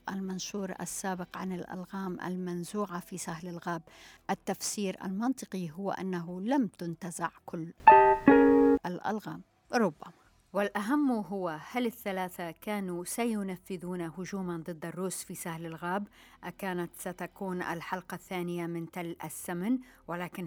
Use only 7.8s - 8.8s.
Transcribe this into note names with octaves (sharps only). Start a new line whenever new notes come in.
G4 D#5 A5
C#4 G#4 A#4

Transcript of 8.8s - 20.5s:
الألغام. ربما والأهم هو هل الثلاثة كانوا سينفذون هجوما ضد الروس في سهل الغاب؟ أكانت ستكون الحلقة الثانية من تل السمن ولكن